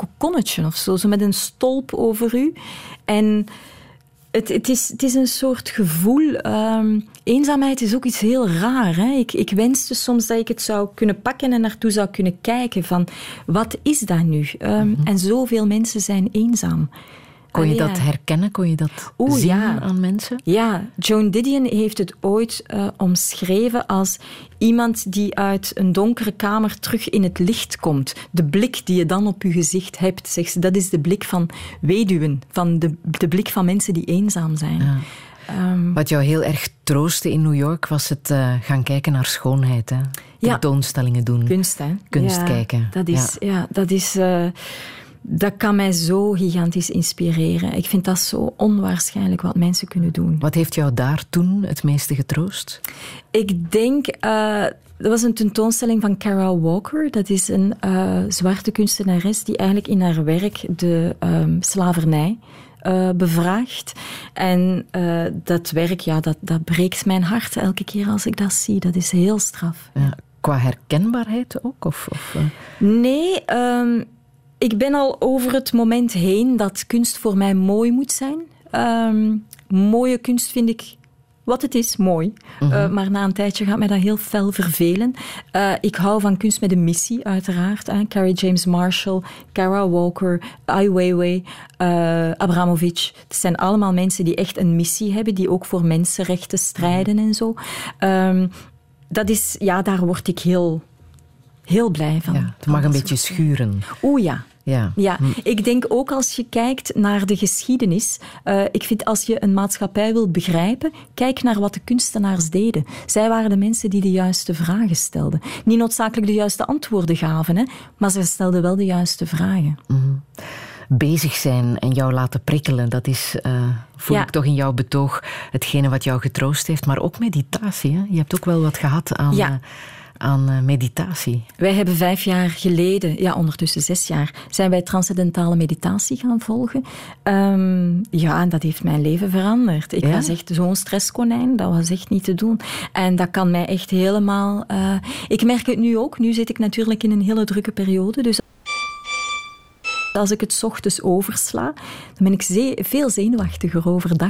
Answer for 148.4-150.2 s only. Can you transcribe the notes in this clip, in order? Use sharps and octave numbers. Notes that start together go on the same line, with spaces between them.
D6
D6
E6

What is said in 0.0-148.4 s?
kokonnetje of zo, zo met een stolp over u. En het, het, is, het is een soort gevoel. Um, eenzaamheid is ook iets heel raar. Hè? Ik, ik wenste soms dat ik het zou kunnen pakken en naartoe zou kunnen kijken van wat is dat nu? Um. En zoveel mensen zijn eenzaam. Kon je dat herkennen? Kon je dat zien ja. aan mensen? Ja, Joan Didion heeft het ooit uh, omschreven als iemand die uit een donkere kamer terug in het licht komt. De blik die je dan op je gezicht hebt, zegt ze, dat is de blik van weduwen, van de, de blik van mensen die eenzaam zijn. Ja. Um, Wat jou heel erg troostte in New York was het uh, gaan kijken naar schoonheid. Hè? Tentoonstellingen ja. doen. Kunst, hè? Kunst ja, kijken. Dat is... Ja. ja dat is uh, dat kan mij zo gigantisch inspireren. Ik vind dat zo onwaarschijnlijk wat mensen kunnen doen. Wat heeft jou daar toen het meeste getroost? Ik denk, uh, dat was een tentoonstelling van Carol Walker. Dat is een uh, zwarte kunstenares die eigenlijk in haar werk de um, slavernij uh, bevraagt. En dat werk, ja, dat, dat breekt mijn hart elke keer als ik dat zie. Dat is heel straf. Ja. qua herkenbaarheid ook? Of, of, eh? Nee, ehm, ik ben al over het moment heen dat kunst voor mij mooi moet zijn. Ehm, mooie kunst vind ik wat het is, mooi. Eh, maar na een tijdje gaat mij dat heel fel vervelen. Eh, ik hou van kunst met een missie, uiteraard. Hè. Carrie James Marshall, Kara Walker, Ai Weiwei, eh Abramovic. Het zijn allemaal mensen die echt een missie hebben, die ook voor mensenrechten strijden en zo. Ehm, dat is, ja, daar word ik heel, heel blij van. ja, het mag een beetje schuren. Oeh ja. Ja. Ja, ik denk ook als je kijkt naar de geschiedenis. eh, ik vind als je een maatschappij wil begrijpen, kijk naar wat de kunstenaars deden. Zij waren de mensen die de juiste vragen stelden. Niet noodzakelijk de juiste antwoorden gaven, hè, maar ze stelden wel de juiste vragen. bezig zijn en jou laten prikkelen, dat is, eh, voel Ja. ik toch in jouw betoog, hetgene wat jou getroost heeft. Maar ook meditatie. Hè? Je hebt ook wel wat gehad aan, Ja. eh, aan eh, meditatie. Wij hebben vijf jaar geleden, ja ondertussen zes jaar, zijn wij transcendentale meditatie gaan volgen. Ehm, ja, en dat heeft mijn leven veranderd. Ik Ja? was echt zo'n stresskonijn, dat was echt niet te doen. En dat kan mij echt helemaal... eh, ik merk het nu ook, nu zit ik natuurlijk in een hele drukke periode, dus